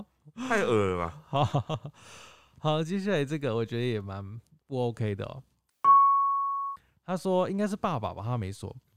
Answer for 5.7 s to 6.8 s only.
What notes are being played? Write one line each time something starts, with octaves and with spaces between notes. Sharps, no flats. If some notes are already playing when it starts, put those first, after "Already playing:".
C#6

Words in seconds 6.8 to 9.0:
他说应该是爸爸吧，他没说。